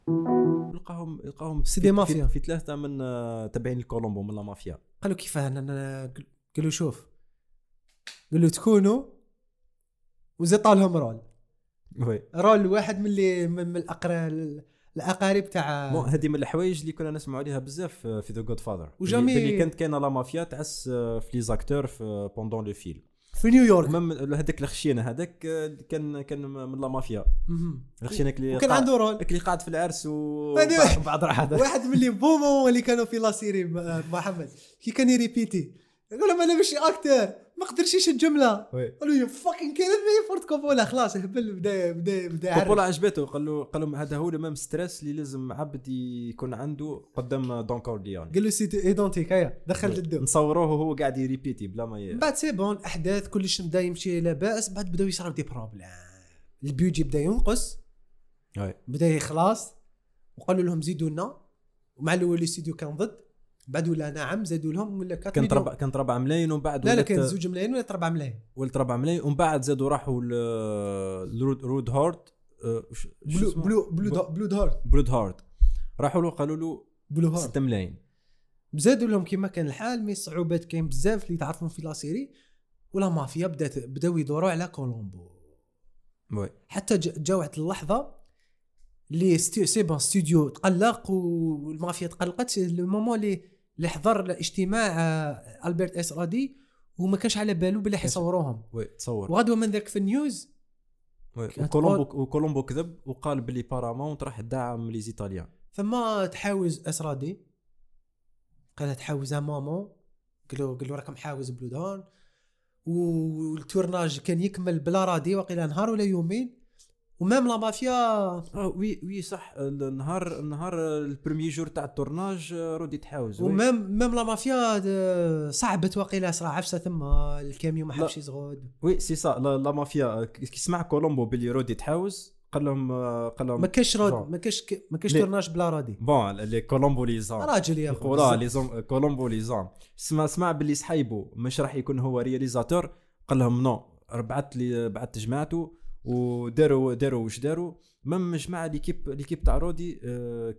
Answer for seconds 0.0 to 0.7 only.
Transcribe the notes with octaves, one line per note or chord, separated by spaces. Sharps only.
E3
B3 F#4
E3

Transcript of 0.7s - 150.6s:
لقاهم لقاهم c'est des في- مافيا. في ثلاثة من آه، تابعين الكولومبو من la mafia. قالوا كيفاه أنا أنا- قال له شوف. قال له تكونوا وزيط لهم rôle. oui. rôle واحد من اللي من الأقرا الأقارب تاع هذه من الحوايج اللي كنا نسمعوا عليها بزاف آه، في The Godfather و jamais- اللي كانت كاينة la mafia تعس آه، في les acteurs في pendant le film في نيويورك مم هذاك الخشينة هذاك آه، كان كان من la mafia. الخشينة اللي وكان قاعد- عنده rôle. اللي قاعد في العرس و بعد راح واحد من les beaux moments اللي كانوا في la série م- محمد. كي كان ي répéter يقول لهم أنا ماشي acteur ما قدرش يشد جملة. قالوا you fucking killed me فورد كوبولا. خلاص هبل بدا بدا بدا. كوبولا عجبته. قال له قال لهم هذا هو ال même stress اللي لازم عبد يكون عنده قدام دون كوردياني قال له c'est identique هيا دخل جدو نصوروه وهو قاعد ي répéter بلا ما ي... من بعد c'est bon أحداث كلش بدا يمشي لاباس بعد بداو يصراو des problèmes ال budget بدا ينقص. بدا يخلص وقالوا لهم زيدوا لنا ومع الأول الاستوديو كان ضد. بعد ولا نعم زادوا لهم ولا 4 كانت. ربع كانت 4 ملايين ومن بعد لا لا ولات- كان زوج ملايين ولا 4 ملايين. ولات 4 ملايين. ومن بعد زادوا راحوا لرود رود هارت. شو بلو؟ بلو بلو دا- بلو هارت. برود هارت. راحوا له قالوا له بلو هارت. 6 ملايين. زادوا لهم كما كان الحال mais الصعوبات كاين بزاف اللي تعرفون في la série. و la mafia بدات بداو يدوروا على كولومبو. oui. حتى جا واحد اللحظة اللي c'était c'est bon studio تقلق والمافيا تقلقت. le moment اللي اللي حضر اجتماع آه، ألبرت إس رادي وما كانش على بالو بلي حيصوروهم oui تصور. وغدوه من ذاك في ال news. وكولومبو وكولومبو كذب وقال بلي بارامونت راح تدعم les Italiens. ثم تحاوز إس رادي قال تحاوز مامون قال له قال له راكم حاوز بلو دون وال tournage كان يكمل بلا رادي وقيلا نهار ولا يومين. ومام لا مافيا آه وي وي صح النهار النهار البريمي جور تاع التورناج رودي تحاوز. ومام مام لا مافيا صعبت وقيلا صرا عفسه ثم الكاميو ما. حبش يزغد وي سي سا لا, مافيا كي سمع كولومبو بلي رودي تحاوز قال لهم آه، قال لهم ما كاش جون. ما كاش ما كاش؟ تورناج بلا رادي بون لي كولومبو لي زون راجل يا اخو لي زون كولومبو لي زون سمع سمع باللي صحيبو مش راح يكون هو رياليزاتور قال لهم non بعثت لي بعثت جماعته وداروا داروا واش داروا. même جماعة l'équipe l'équipe تاع رودي آه،